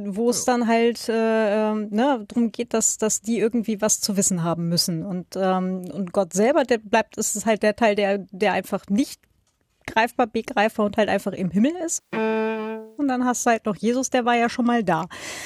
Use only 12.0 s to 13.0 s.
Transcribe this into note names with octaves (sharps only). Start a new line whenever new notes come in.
A3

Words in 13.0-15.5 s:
Und dann hast du halt noch Jesus, der war ja schon mal da.